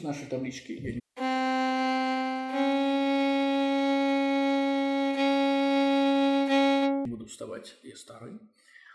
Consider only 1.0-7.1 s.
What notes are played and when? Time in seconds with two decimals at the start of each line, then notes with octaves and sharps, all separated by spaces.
1.19 C4
2.51 C#4
5.17 C#4
6.49 C#4